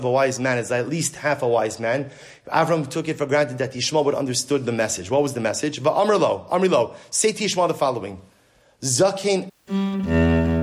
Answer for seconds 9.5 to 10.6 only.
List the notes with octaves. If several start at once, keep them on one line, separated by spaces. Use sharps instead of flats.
G3
E2